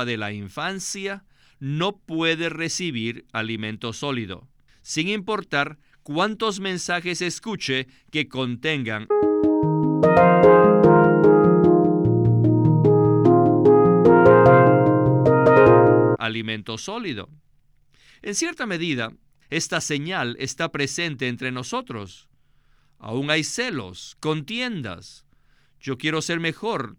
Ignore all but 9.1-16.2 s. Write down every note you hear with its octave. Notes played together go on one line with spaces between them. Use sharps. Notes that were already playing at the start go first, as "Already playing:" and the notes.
Already playing: G#4
D#4
D#4
D#3
C4
F3 A#4 D#5
C5 F5
F3
D#4 G#4 C5
G#3
D#3 F4 A#4
D#4
D#4 G#4
F3
D#4 F4
D#4
A#2
A#2
D#4
D#3
D#4 G#4
A#2
C4 F4
D#4
C4 G#4
F3
C4 F4 A#4
A#2 G#4 C5
C3 C5 F5
D#4
D#4
C3
C4 A#4 D#5
C4 A#4 D#5
G#4 C5
A#2 F4 A#4
D#4